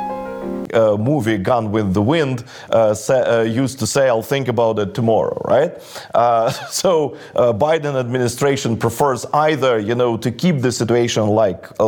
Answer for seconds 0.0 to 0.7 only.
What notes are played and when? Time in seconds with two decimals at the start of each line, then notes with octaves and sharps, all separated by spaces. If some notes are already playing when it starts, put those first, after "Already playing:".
Already playing: G3 C4 G#5
0.09 C5
0.25 A#4
0.41 A#2 G3 C4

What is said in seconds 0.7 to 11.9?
movie Gone with the Wind used to say, "I'll think about it tomorrow." right? Uh, so uh, Biden administration prefers either, you know, to keep the situation like uh,